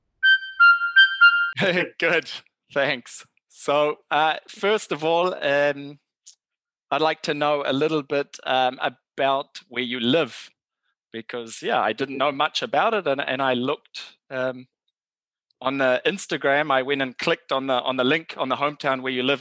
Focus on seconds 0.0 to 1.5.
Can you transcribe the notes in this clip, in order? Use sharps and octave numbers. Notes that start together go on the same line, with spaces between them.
G6
F6
G6
F6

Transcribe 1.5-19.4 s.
Good. Thanks. So, uh, first of all, um, I'd like to know a little bit um, about where you live, because yeah, I didn't know much about it, and, and I looked um, on the Instagram. I went and clicked on the on the link on the hometown where you live